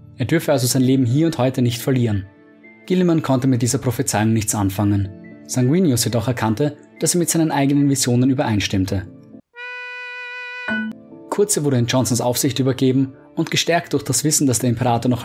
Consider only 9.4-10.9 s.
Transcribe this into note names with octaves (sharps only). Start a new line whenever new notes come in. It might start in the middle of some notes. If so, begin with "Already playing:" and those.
B4
A3 F#6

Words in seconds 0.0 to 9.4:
Er dürfe also sein Leben hier und heute nicht verlieren. Gilliman konnte mit dieser Prophezeiung nichts anfangen. Sanguinius jedoch erkannte, dass er mit seinen eigenen Visionen übereinstimmte.